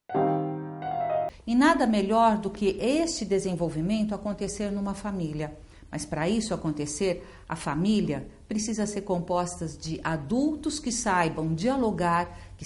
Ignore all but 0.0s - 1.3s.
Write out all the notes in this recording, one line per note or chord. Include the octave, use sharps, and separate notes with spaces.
F#5
D#3 G3 C4 D#4 F5 G5
F#5
F5
E5
D#5 F5